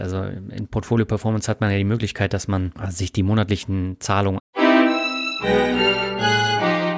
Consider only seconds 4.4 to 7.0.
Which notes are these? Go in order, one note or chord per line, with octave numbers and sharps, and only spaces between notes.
C4 D#4 E4 G4 B4
E6
B1 G#3 B3 G5 A#6
G3 A4 F6
A2 G#4 F#6
F3 D#4 G4